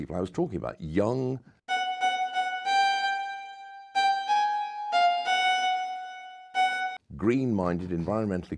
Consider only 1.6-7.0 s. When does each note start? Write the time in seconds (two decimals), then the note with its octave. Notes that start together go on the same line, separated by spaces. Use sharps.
1.69 F#5
2.01 F#5
2.34 F#5
2.66 G5
3.95 G5
4.28 G#5
4.93 F5
5.25 F#5
6.55 F#5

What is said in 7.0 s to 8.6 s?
green minded, environmentally